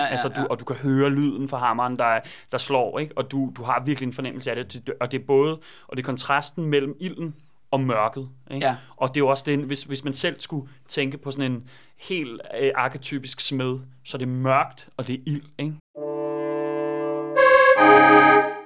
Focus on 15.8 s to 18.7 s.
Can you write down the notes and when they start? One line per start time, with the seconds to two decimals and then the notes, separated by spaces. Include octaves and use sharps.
15.97 D3 E4 D5
17.36 C5 C#5
17.77 G#2 C#3 D#4 G#4 G5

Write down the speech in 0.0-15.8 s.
ja, ja, altså, du, ja. Og du kan høre lyden fra hammeren, der, der slår, ikke? Og du, du har virkelig en fornemmelse af det. Og det er både, og det er kontrasten mellem ilden og mørket. Ikke? Ja. Og det er jo også det, hvis, hvis man selv skulle tænke på sådan en helt øh, arketypisk smed, så er det mørkt, og det er ild, ikke?